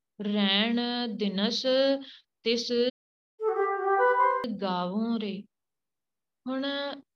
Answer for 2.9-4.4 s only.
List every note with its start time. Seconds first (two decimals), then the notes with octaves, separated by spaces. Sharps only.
3.39 A4
3.48 F#4
3.54 G4
3.75 F#4
3.83 G4
3.97 B4
4.17 C5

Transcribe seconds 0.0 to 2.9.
ਰਹਿਣ ਦਿਨਸ ਤਿਸ